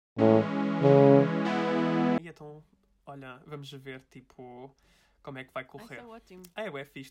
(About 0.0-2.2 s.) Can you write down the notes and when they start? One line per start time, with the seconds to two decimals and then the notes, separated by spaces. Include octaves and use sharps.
0.18 A2 E3 G#3 C#4
0.82 C#3 E3 G#3 C#4
1.45 E3 G#3 B3 E4